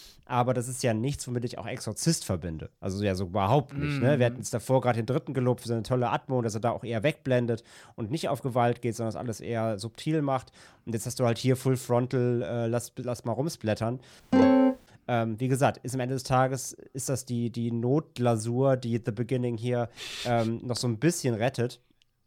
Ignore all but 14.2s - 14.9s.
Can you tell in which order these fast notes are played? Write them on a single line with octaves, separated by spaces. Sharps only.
C4 A4 B4 C#5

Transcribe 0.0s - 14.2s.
aber das ist ja nichts, womit ich auch Exorzist verbinde. Also ja, so überhaupt nicht. Ne? Wir hatten es davor gerade den dritten gelobt für seine tolle Atmo, dass er da auch eher wegblendet und nicht auf Gewalt geht, sondern das alles eher subtil macht. Und jetzt hast du halt hier Full Frontal, äh, lass, lass mal rumsplattern.